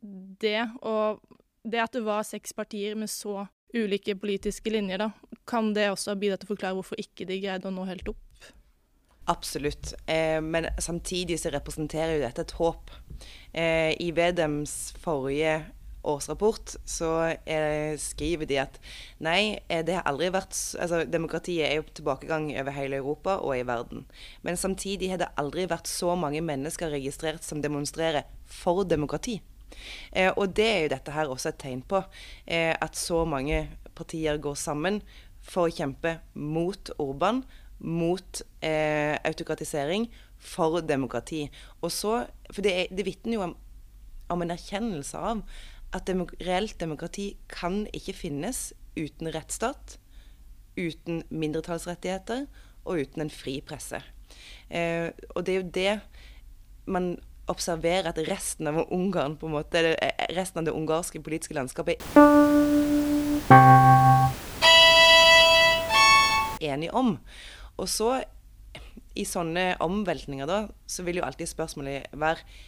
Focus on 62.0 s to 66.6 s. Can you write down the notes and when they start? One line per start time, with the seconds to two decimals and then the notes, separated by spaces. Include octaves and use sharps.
62.16 D4
63.50 C3 G5 C#6
64.62 E5 B5
65.89 A5 C#6